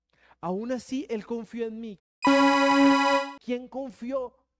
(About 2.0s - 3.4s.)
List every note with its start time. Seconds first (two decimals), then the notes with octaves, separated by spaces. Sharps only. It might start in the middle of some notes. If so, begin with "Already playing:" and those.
2.22 C#4 B5 D#7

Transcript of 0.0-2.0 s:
Aún así, Él confió en mí.